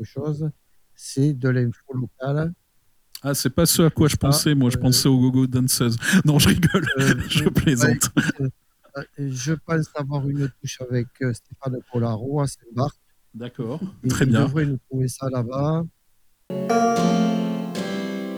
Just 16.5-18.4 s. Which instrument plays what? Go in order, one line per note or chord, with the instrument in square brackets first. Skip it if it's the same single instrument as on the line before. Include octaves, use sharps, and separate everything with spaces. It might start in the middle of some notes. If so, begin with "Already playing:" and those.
Already playing: [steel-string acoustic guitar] C#3 F#3 A3
[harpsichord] A#3
[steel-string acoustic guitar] C#3 F3 A3 C4
B2 G3 C4 E4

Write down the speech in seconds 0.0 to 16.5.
chose, c'est de l'info locale. Ah, c'est pas ce à quoi je Ah, pensais. Moi, je euh, pensais aux gogo danseuses. Non, je rigole. Euh, je bah, plaisante. je pense avoir une touche avec Stéphane Collaro à Saint-Barth. D'accord. Très il bien. devrait nous trouver ça là-bas.